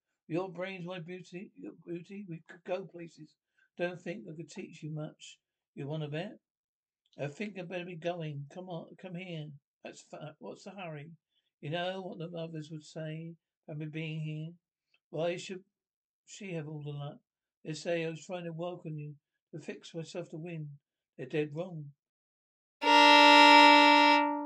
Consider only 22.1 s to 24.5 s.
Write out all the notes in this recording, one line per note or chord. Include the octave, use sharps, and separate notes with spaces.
D4 A#4